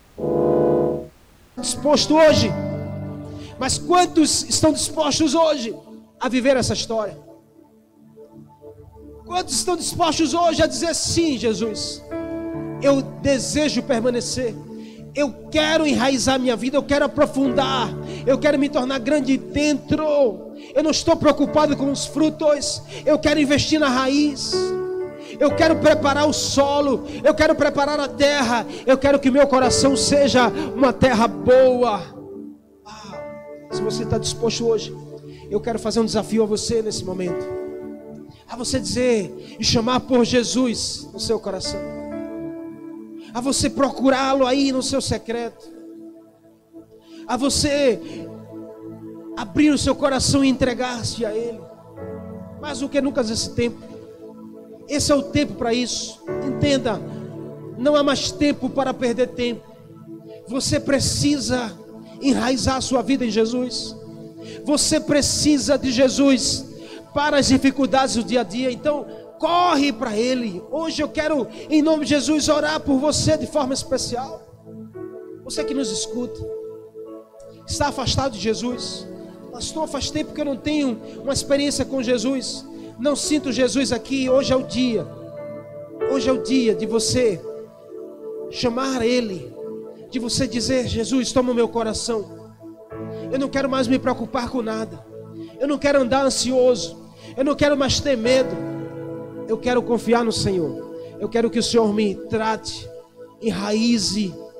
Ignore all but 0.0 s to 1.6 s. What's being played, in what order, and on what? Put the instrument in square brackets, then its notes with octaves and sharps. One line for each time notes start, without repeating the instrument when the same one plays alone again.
[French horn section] D#2 D3 G#3 F4 B4 D#5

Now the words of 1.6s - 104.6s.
disposto hoje, mas quantos estão dispostos hoje a viver essa história? Quantos estão dispostos hoje a dizer sim, Jesus? Eu desejo permanecer. Eu quero enraizar minha vida, eu quero aprofundar, eu quero me tornar grande dentro. Eu não estou preocupado com os frutos, eu quero investir na raiz. Eu quero preparar o solo, eu quero preparar a terra, eu quero que meu coração seja uma terra boa. Ah, se você está disposto hoje, eu quero fazer um desafio a você nesse momento a você dizer e chamar por Jesus no seu coração, a você procurá-lo aí no seu secreto, a você abrir o seu coração e entregar-se a Ele, mais do que nunca nesse tempo, esse é o tempo para isso, entenda, não há mais tempo para perder tempo, você precisa enraizar a sua vida em Jesus, você precisa de Jesus para as dificuldades do dia a dia. Então, corre para Ele. Hoje eu quero, em nome de Jesus, orar por você de forma especial. Você que nos escuta, está afastado de Jesus. Pastor, faz tempo que eu não tenho uma experiência com Jesus. Não sinto Jesus aqui. Hoje é o dia. Hoje é o dia de você chamar Ele, de você dizer: Jesus, toma o meu coração. Eu não quero mais me preocupar com nada. Eu não quero andar ansioso. Eu não quero mais ter medo. Eu quero confiar no Senhor. Eu quero que o Senhor me trate, enraize